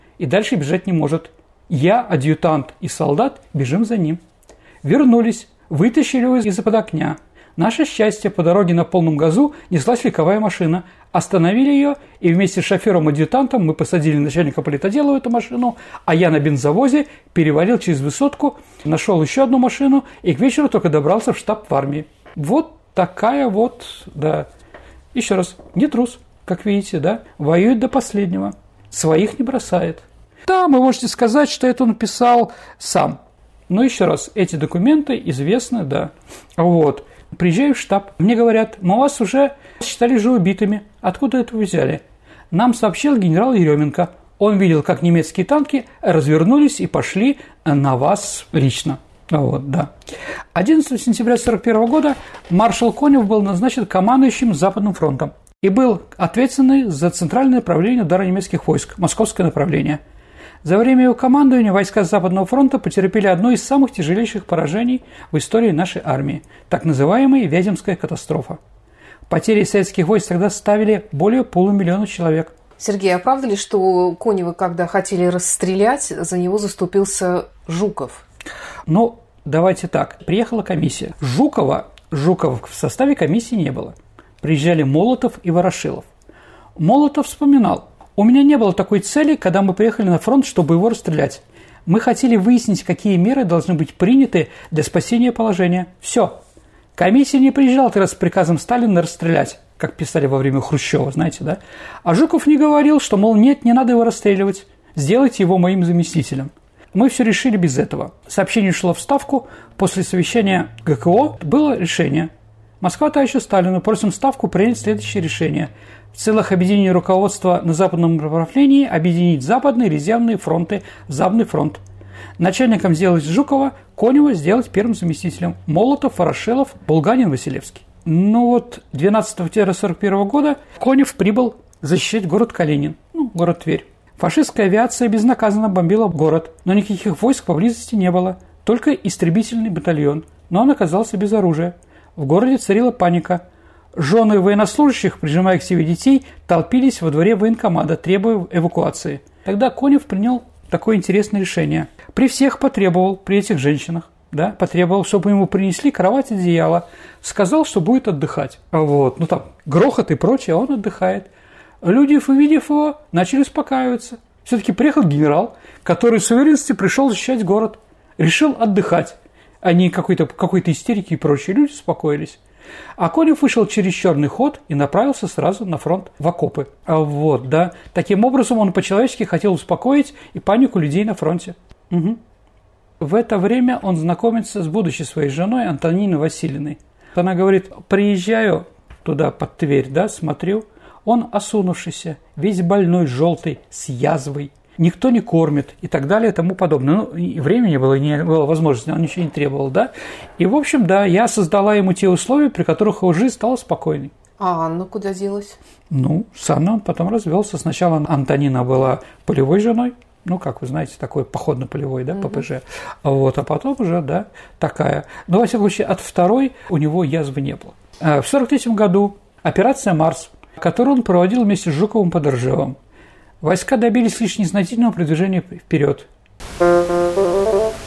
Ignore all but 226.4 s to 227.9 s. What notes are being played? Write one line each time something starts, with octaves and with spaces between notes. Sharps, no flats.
F3
F3
G3
F3
G3
A3
G3
A3